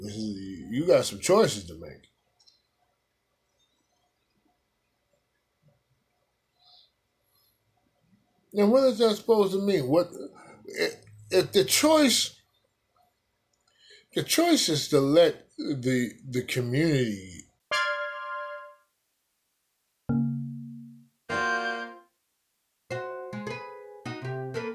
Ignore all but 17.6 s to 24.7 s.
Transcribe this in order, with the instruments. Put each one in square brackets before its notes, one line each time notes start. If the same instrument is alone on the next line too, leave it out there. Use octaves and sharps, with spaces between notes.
[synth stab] D5 C6 F6 G#6
[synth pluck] C#3 A#3
[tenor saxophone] A#3 [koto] C4 F4 [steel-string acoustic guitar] F#4 D5 F5 [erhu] G6
[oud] F#4 C5
G#3
G#4 B4
D#4 F#4
C3 G4
A#3 A4 B4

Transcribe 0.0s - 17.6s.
You got some choices to make. Now, what is that supposed to mean? What if the choice? The choice is to let the the community